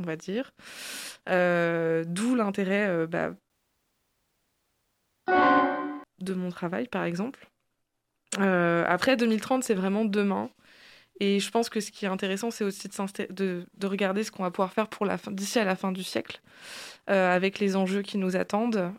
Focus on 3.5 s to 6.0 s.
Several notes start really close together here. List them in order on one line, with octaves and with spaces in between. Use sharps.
F#4 C#5 D4 C#4 C5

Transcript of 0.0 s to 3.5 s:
va dire. Euh, d'où l'intérêt bah,